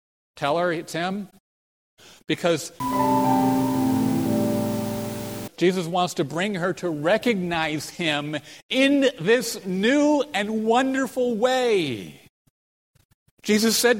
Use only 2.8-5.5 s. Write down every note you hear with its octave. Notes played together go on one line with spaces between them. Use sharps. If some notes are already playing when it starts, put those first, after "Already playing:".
Already playing: C3 B5
G3 B5
A5
C3
C3 G5
C3
C3
A2
E3
A2
G3